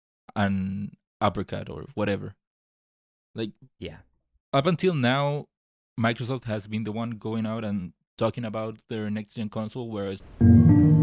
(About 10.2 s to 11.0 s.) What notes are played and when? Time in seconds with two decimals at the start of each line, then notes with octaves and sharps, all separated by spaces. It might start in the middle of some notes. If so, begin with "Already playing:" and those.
10.41 F#2 A2 A#3
10.56 A2 D#3 E3
10.69 D4
10.83 D#3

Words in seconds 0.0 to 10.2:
an uppercut or whatever. Like Yeah. up until now, Microsoft has been the one going out and talking about their next gen console, whereas